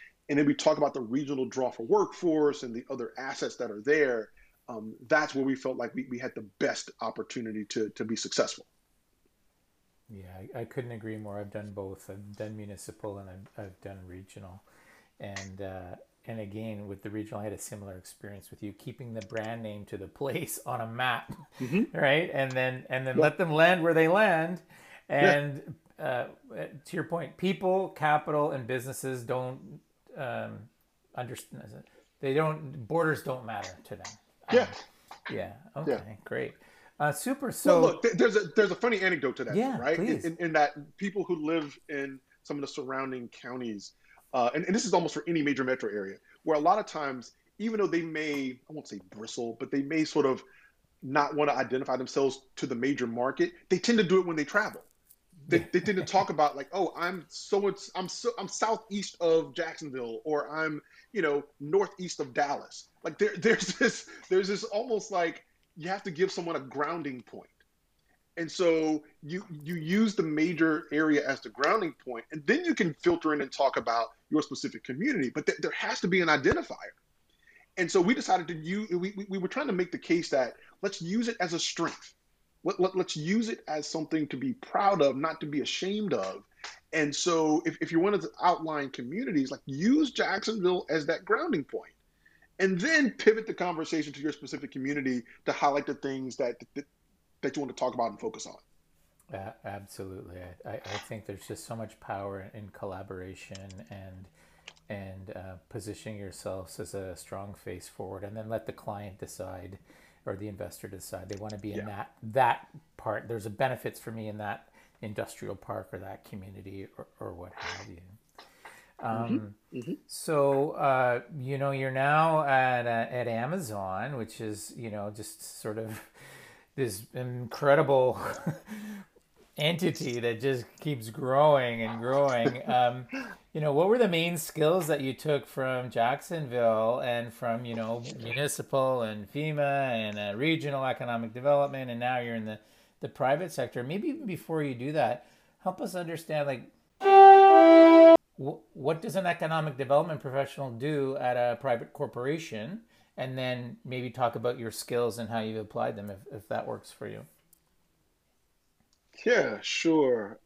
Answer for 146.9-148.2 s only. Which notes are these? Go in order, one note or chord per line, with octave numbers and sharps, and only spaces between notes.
G4
E4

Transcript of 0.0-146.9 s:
and then we talk about the regional draw for workforce and the other assets that are there, um, that's where we felt like we, we had the best opportunity to, to be successful. Yeah, I, I couldn't agree more. I've done both. I've done municipal and I've, I've done regional. And uh, and again with the regional i had a similar experience with you keeping the brand name to the place on a map mm-hmm. right? And then and then let them land where they land. And yeah. uh, to your point people capital and businesses don't um, understand they don't borders don't matter to them. Yeah. Um, yeah. Okay yeah. great. Uh, super. So well, look there's a there's a funny anecdote to that yeah, right? In, in, in that people who live in some of the surrounding counties, uh, and, and this is almost for any major metro area, where a lot of times, even though they may, I won't say bristle, but they may sort of not want to identify themselves to the major market, they tend to do it when they travel. They, they tend to talk about like, oh, I'm so I'm so I'm southeast of Jacksonville, or I'm you know northeast of Dallas. Like there there's this there's this almost like you have to give someone a grounding point. And so you you use the major area as the grounding point, and then you can filter in and talk about your specific community. But th- there has to be an identifier. And so we decided to use. We, we were trying to make the case that let's use it as a strength. Let, let, let's use it as something to be proud of, not to be ashamed of. And so if, if you wanted to outline communities, like use Jacksonville as that grounding point and then pivot the conversation to your specific community to highlight the things that that, that you want to talk about and focus on. Uh, absolutely, I, I, think there's just so much power in collaboration and and uh, positioning yourselves as a strong face forward, and then let the client decide or the investor decide they want to be in yeah. that that part. There's a benefits for me in that industrial park or that community or, or what have you. Um, mm-hmm. Mm-hmm. So uh, you know you're now at uh, at Amazon, which is you know just sort of this incredible entity that just keeps growing and growing. Um, you know, what were the main skills that you took from Jacksonville and from you know municipal and FEMA and uh, regional economic development, and now you're in the the private sector. Maybe even before you do that, help us understand like